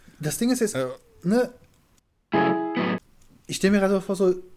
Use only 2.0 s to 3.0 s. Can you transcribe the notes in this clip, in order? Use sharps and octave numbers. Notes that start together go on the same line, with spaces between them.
C#3 F#3 A3 E4 G#4
A2 F#3 B3